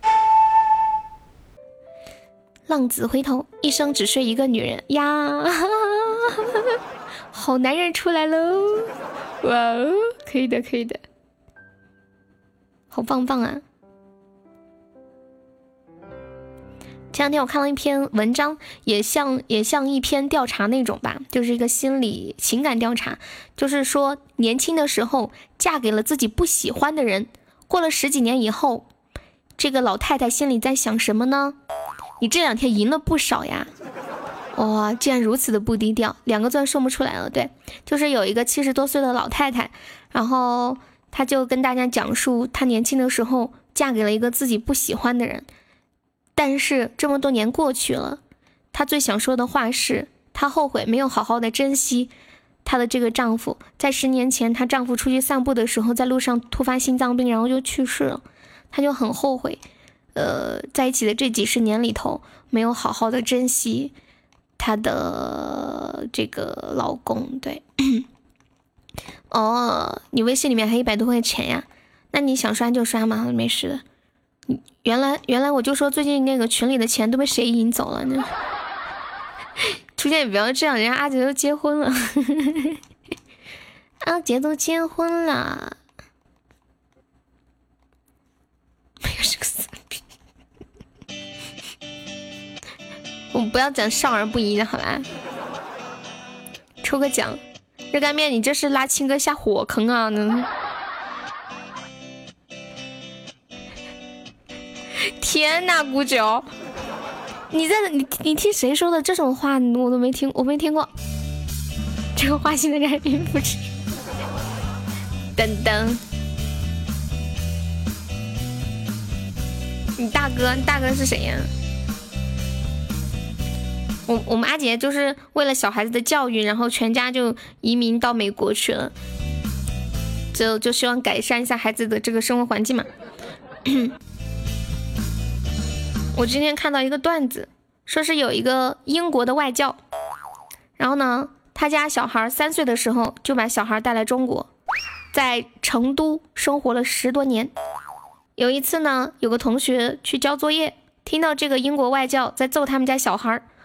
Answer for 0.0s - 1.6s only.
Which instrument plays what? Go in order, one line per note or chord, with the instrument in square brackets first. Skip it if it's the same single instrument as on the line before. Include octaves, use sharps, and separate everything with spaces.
[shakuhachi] A5